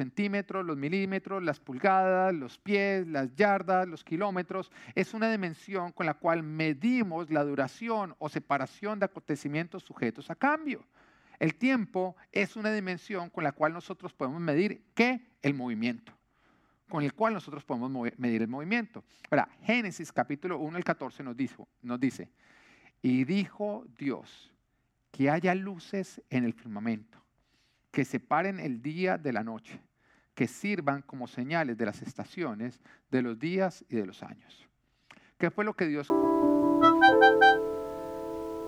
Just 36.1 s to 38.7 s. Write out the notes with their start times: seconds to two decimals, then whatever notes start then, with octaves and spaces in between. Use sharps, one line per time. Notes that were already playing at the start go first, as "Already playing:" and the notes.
Already playing: D4 E4 G4
36.23 E4
36.42 D4
36.62 E4
36.82 E4 E5
37.02 G5
37.08 C5
37.12 A4
37.22 G5
37.41 G5